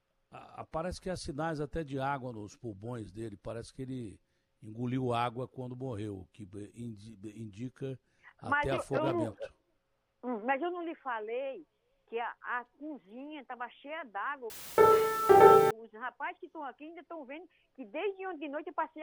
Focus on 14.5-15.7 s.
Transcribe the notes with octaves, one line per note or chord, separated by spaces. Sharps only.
A4
G4
A4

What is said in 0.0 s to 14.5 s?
parece que há sinais até de água nos pulmões dele. Parece que ele engoliu água quando morreu, que indica até eu, afogamento. Eu não, hum, mas eu não lhe falei que a, a cozinha estava cheia d'água.